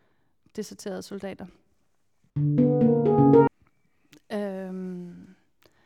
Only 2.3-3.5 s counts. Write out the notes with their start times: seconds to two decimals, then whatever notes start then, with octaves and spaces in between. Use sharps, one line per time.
2.36 D3
2.58 B3
2.81 A#3
3.06 G#4
3.18 C#3
3.33 A#4